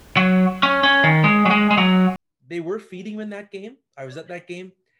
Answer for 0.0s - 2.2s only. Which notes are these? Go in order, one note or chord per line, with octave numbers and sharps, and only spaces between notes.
F#3
C#4
C#4
D#3
G#3
F#3
G#3
G#3
F#3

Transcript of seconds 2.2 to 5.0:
they were feeding him in that game. I was at that game